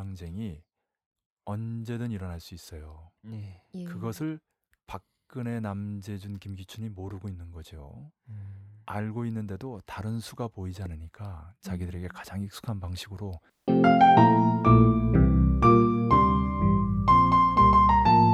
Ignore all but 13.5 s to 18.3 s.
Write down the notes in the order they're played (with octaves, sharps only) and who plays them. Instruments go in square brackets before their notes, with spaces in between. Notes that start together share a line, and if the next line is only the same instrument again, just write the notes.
[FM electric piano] C3 F3 A3 C4 G4
[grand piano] F5
G5
[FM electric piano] A#2 F3 A3 E4 [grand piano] A#5
[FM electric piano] A#1 A#2 A3 E4 [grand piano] D6
[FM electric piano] C2 C3 E3 G3
[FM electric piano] A#2 G3 A#3 F4 [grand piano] D6
[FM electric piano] D2 C3 G3 D4 [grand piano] C6
[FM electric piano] A1 G2 E3 G3
[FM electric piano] A#1 A#2 F3 C4 [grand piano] C6
[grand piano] C6
[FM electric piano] C2 A#2 G3 A#3 [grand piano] C6
[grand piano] C6
A#5
[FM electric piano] A2 F3 A#3 F4 [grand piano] A5